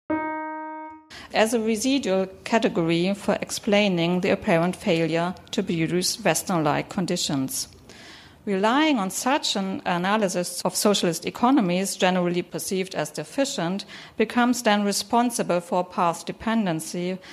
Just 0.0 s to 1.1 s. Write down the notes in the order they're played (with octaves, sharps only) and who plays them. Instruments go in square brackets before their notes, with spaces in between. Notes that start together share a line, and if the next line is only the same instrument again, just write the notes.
[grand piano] D#4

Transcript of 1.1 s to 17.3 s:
as a residual category for explaining the apparent failure to produce Western-like conditions. Relying on such an analysis of socialist economies, generally perceived as deficient, becomes then responsible for path dependency,